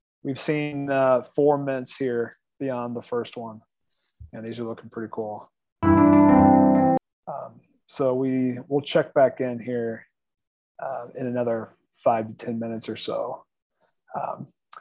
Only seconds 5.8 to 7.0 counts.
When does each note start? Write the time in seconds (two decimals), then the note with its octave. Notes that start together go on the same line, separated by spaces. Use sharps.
5.83 G2 E3 E4
5.97 D4
6.13 D4
6.29 G2 E3 C4
6.75 E3 C4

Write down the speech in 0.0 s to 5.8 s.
We've seen uh, four mints here beyond the first one. And these are looking pretty cool.